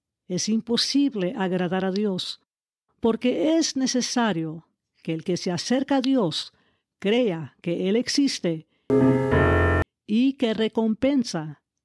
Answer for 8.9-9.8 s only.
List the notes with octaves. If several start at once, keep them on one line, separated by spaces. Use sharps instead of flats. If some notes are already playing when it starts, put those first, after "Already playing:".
Already playing: C3 G#4
C3
F1